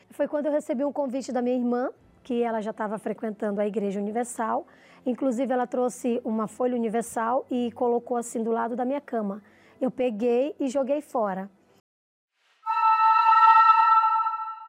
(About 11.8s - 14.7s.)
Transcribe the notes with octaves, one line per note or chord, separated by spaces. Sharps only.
A5 A#5 E6